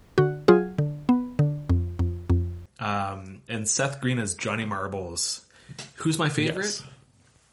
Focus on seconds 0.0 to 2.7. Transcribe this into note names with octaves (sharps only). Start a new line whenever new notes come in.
D3 F#4
F#3 F4 G#4
D3
B3
D3
F2
F2
F2